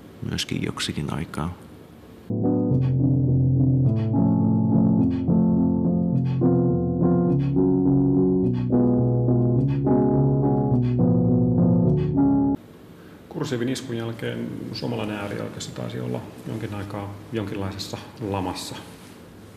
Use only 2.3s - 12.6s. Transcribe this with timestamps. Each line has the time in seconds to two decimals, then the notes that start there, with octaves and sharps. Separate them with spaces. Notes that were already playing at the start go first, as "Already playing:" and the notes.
Already playing: A2 F#3 B3 D4
2.41 F#3 B3 D4
2.70 F1
2.99 F2 D3
3.28 F1
3.56 F2 D3
3.85 A2
4.13 F3 A3 C#4
4.42 A2
4.70 F3 A3 C#4
4.99 F2
5.28 F3 A3
5.56 F2
5.84 F3 A3
6.13 F1
6.41 F2 F3 B3 F4
6.70 F1
6.99 F2 F3 B3 F4
7.28 C#2
7.56 C#3 F#3
7.85 C#2
8.13 C#3 F#3
8.42 B1
8.70 B2 G#3 B3 F4
8.99 B1
9.27 B2 G#3 B3 F4
9.56 C#2
9.84 B2 G#3 C#4 F#4
10.13 C#2
10.42 B2 G#3 C#4 F#4
10.71 B1
10.99 A2 F3 B3
11.28 B1
11.57 A2 F3 B3
11.84 D2
12.14 C#3 G#3 C#4